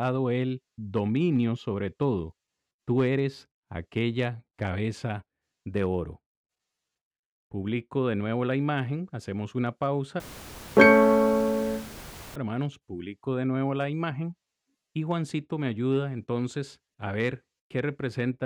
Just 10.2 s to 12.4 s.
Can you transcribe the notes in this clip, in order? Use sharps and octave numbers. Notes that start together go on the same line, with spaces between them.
A3 C#4 G6 C#7